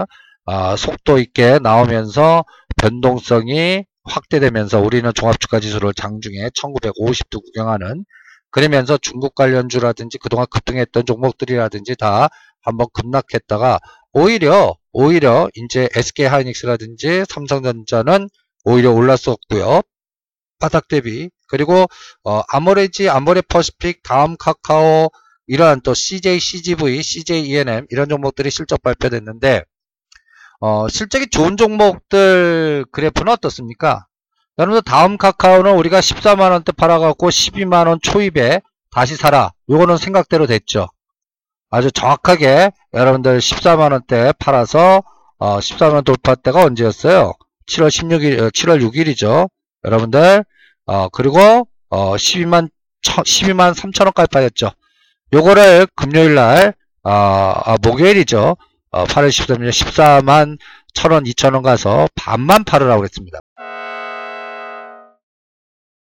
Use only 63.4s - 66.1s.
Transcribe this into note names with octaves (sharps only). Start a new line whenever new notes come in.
A#3 G#4 C5 D#5 E5 F#5